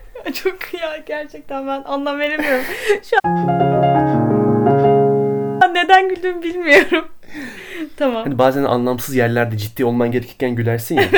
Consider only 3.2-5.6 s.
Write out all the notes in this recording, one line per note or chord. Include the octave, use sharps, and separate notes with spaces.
F3 G#5
C#3
F5
C#3 F5
C#3 D#5
F5
D#4 G#5
A#2
G#3
A#2
C#3 F5
G#3 F5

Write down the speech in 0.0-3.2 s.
Çok ya gerçekten ben anlam veremiyorum. Şu